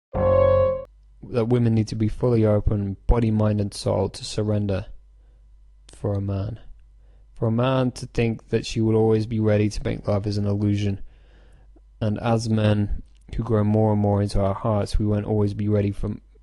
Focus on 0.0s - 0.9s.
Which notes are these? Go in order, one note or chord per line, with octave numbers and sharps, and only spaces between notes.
F#1 C5 C#5